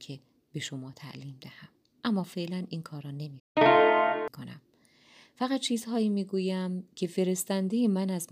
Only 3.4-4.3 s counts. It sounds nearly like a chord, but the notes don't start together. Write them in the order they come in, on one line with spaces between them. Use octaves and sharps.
D#4 A3 F4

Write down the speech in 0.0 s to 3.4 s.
که به شما تعلیم دهم. اما فعلا این کار را نمی